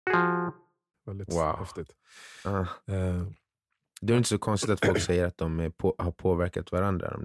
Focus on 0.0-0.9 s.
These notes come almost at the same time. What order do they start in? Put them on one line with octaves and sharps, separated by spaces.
F#4 G#4 F3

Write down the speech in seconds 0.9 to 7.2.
Väldigt Wow. häftigt. Ah. Eh, Det är inte så konstigt att folk säger att de på, har påverkat varandra, de